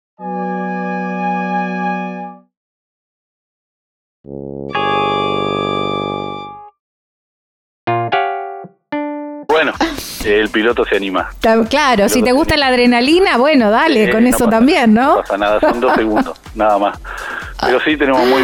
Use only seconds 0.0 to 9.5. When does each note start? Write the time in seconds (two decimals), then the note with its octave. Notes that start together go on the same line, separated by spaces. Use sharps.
0.20 F#3 B3 D5 G#5
4.26 C#2
4.75 G1 G#4 C#5 D6
7.87 A#2 F4
8.12 G4 C#5 F5 F#5 G#5
8.92 D4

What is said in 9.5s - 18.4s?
bueno, el piloto se anima. Claro, si te gusta la adrenalina, bueno, dale, Eh, con no eso pasa- también, ¿no? No pasa nada, son dos segundos, nada más. Pero sí tenemos muy